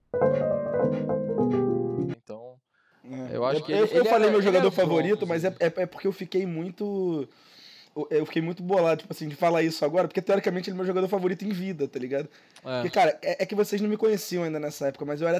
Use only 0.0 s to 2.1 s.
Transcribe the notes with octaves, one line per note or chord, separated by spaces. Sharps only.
B4
D3 G3 A#3 C5
C#5
D#5
D5
D5
B4
D#3 G#3 B3 C5
C5
A#4
B2 G3 B3 G#4
G4
F4
C#3 F3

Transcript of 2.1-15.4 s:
Então, é. eu acho que ele, eu, eu ele falei é, meu jogador favorito, bom, mas é, é, é porque eu fiquei muito eu fiquei muito bolado, tipo assim, de falar isso agora, porque teoricamente ele é meu jogador favorito em vida, tá ligado? É. Porque, cara, é, é, que vocês não me conheciam ainda nessa época, mas eu era